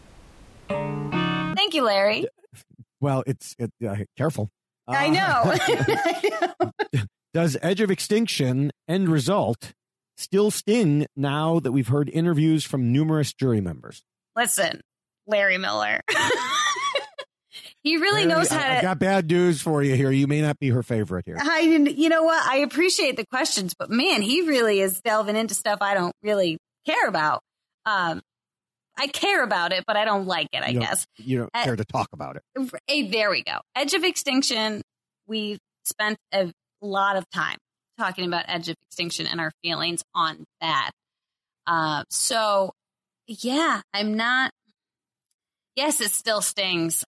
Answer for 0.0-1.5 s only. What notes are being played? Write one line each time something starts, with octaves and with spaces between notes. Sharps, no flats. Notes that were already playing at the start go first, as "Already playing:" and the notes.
D3 G#3 D5 A#5
C#3 F3 D#4 F#4 D5